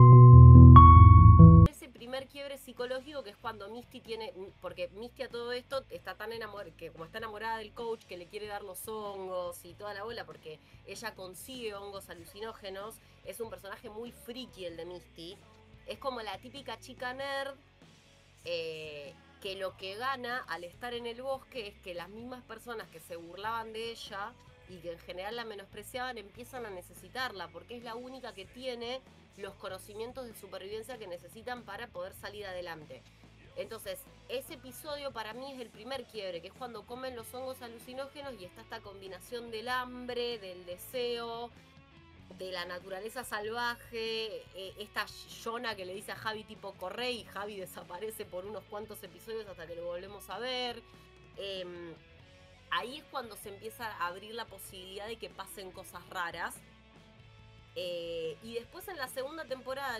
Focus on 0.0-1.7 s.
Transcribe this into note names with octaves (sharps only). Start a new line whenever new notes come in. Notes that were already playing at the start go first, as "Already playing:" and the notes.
Already playing: B2 C6
B2
E2
E2
A1 C#6
G#2
A1
E3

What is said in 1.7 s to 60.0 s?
ese primer quiebre psicológico que es cuando Misty tiene, porque Misty a todo esto está tan enamorada, que como está enamorada del coach que le quiere dar los hongos y toda la bola, porque ella consigue hongos alucinógenos, es un personaje muy friki el de Misty, es como la típica chica nerd. Eh, que lo que gana al estar en el bosque es que las mismas personas que se burlaban de ella y que en general la menospreciaban empiezan a necesitarla porque es la única que tiene los conocimientos de supervivencia que necesitan para poder salir adelante. Entonces, ese episodio para mí es el primer quiebre, que es cuando comen los hongos alucinógenos y está esta combinación del hambre, del deseo, de la naturaleza salvaje, eh, esta Jonah que le dice a Javi tipo corre y Javi desaparece por unos cuantos episodios hasta que lo volvemos a ver. Em, ahí es cuando se empieza a abrir la posibilidad de que pasen cosas raras. Eh, y después en la segunda temporada